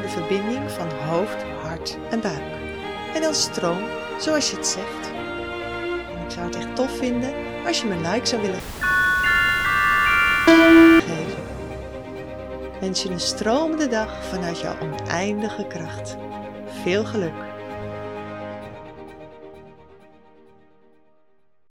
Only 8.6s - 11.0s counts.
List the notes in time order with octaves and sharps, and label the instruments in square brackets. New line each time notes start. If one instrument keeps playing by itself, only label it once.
[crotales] C#6 F#6 A6
F6 A6 C7 F7
D6 G6 B6
F6 A6 D7 F7
[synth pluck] E4 [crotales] F#6 B6 D7 G7